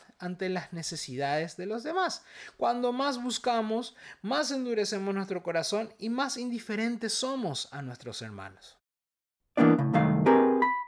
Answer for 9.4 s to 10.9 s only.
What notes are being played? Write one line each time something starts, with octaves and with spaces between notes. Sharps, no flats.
E3 A#3 B3 D4 D5
A2 C#3
C2 F#2 D#3 A3 F5
C4 G4 G#4 A#4 B4
B5